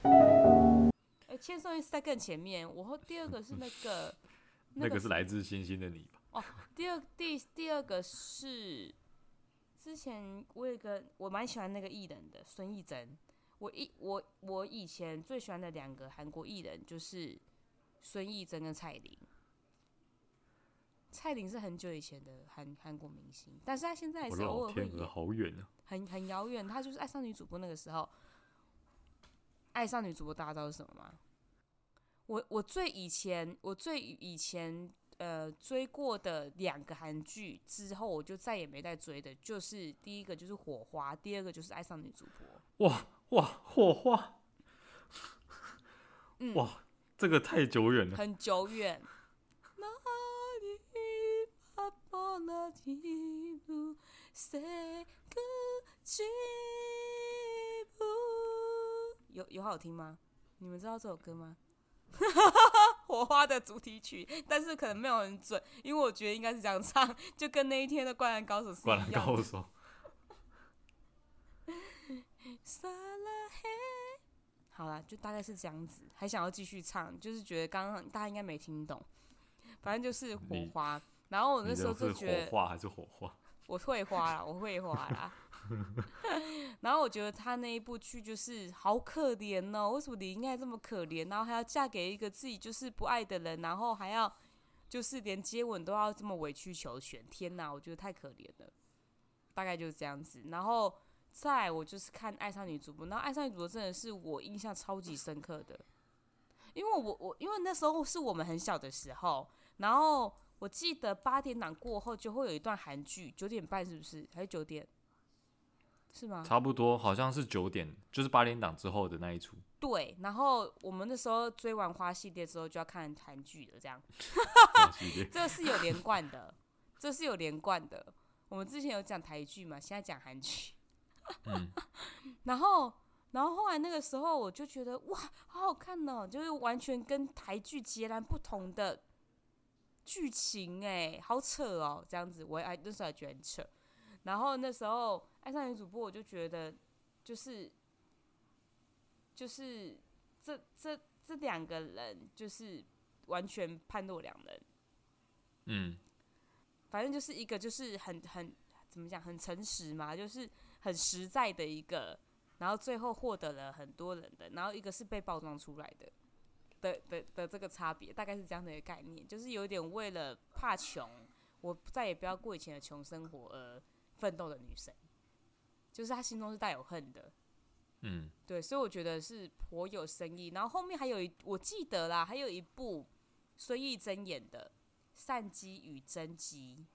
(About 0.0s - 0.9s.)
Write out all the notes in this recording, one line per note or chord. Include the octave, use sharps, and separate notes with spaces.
C#3 F#5
E5
D#5
E5
D#2 F#5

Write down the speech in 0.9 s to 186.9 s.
哎，千颂伊是在更前面，我和第二个是 那个那个是来自星星的你吧？哦，第二第第二个是。之前我有一个我蛮喜欢那个艺人的孙艺珍，我一我我以前最喜欢的两个韩国艺人就是孙艺珍跟蔡琳。蔡琳是很久以前的韩韩国明星，但是她现在也是偶尔会演，好远啊，很很遥远。她就是爱上女主播那个时候，爱上女主播大家知道是什么吗？我我最以前我最以前。呃，追过的两个韩剧之后，我就再也没再追的，就是第一个就是《火花》，第二个就是《爱上女主播》。哇哇，《火花》嗯，哇，这个太久远了，很久远。有有好听吗？你们知道这首歌吗？火花的主题曲， 但是可能没有很准，因为我觉得应该是这样唱， 就跟那一天的《灌篮高手》是一样。灌篮高手。好了，就大概是这样子，还想要继续唱，就是觉得刚刚大家应该没听懂，反正就是火花。然后我那时候就觉得火花还是火花。我会花了，我会花啦。然后我觉得他那一部剧就是好可怜哦，为什么你应该这么可怜？然后还要嫁给一个自己就是不爱的人，然后还要就是连接吻都要这么委曲求全。天哪，我觉得太可怜了。大概就是这样子。然后再我就是看《爱上女主播》，然后《爱上女主播》真的是我印象超级深刻的，因为我我因为那时候是我们很小的时候，然后。我记得八点档过后就会有一段韩剧，九点半是不是？还是九点？是吗？差不多，好像是九点，就是八点档之后的那一出。对，然后我们那时候追完花系列之后就要看韩剧了，这样。这是有连贯的，这是有连贯的。我们之前有讲台剧嘛，现在讲韩剧。嗯。然后，然后后来那个时候我就觉得哇，好好看哦，就是完全跟台剧截然不同的。剧情哎，好扯哦，这样子我哎那时候还觉得很扯。然后那时候爱上女主播，我就觉得就是就是这这这两个人就是完全判若两人。嗯，反正就是一个就是很很怎么讲很诚实嘛，就是很实在的一个，然后最后获得了很多人的，然后一个是被包装出来的。的的的这个差别大概是这样的一个概念，就是有点为了怕穷，我再也不要过以前的穷生活而奋斗的女生，就是她心中是带有恨的，嗯，对，所以我觉得是颇有深意。然后后面还有一，我记得啦，还有一部孙艺珍演的《善姬与真姬》，